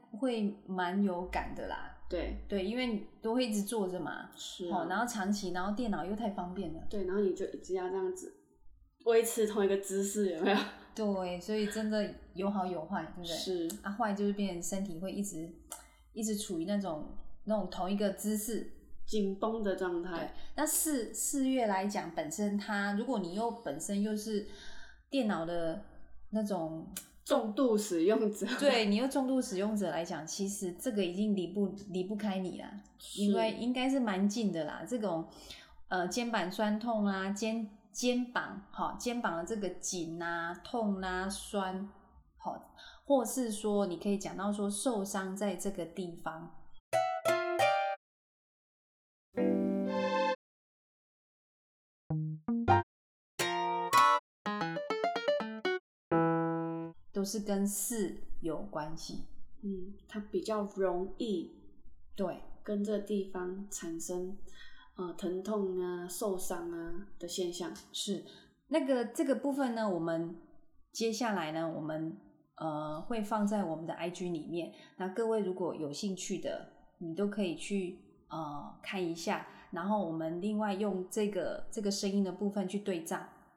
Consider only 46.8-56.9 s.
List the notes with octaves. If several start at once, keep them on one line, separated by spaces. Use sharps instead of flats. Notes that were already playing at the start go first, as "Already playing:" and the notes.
E5 F#5
F4 E5
D5 D#5 F5 G5
G3 B3 D4 E4
C5 A5
D#3
A#3
G2 F4 G5 A#5
F3 A#4
D4 B4 C#6 E6 F#6
G#3
E3
D5
A4
F5
A#4
D5
A3
F#4
E3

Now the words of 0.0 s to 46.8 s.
会蛮有感的啦。对，对，因为你都会一直坐着嘛，哦，是啊，然后长期，然后电脑又太方便了。对，然后你就一直要这样子维持同一个姿势，有没有？对，所以真的有好有坏，对不对？是，啊，坏就是变身体会一直一直处于那种那种同一个姿势。紧绷的状态。，那四四月来讲，本身它如果你又本身又是电脑的那种重度使用者， 对你又重度使用者来讲，其实这个已经离不离不开你了，因为应该是蛮近的啦。这种呃肩膀酸痛啊，肩肩膀好、肩膀的这个紧啊、痛啊、酸好、或是说你可以讲到说受伤在这个地方，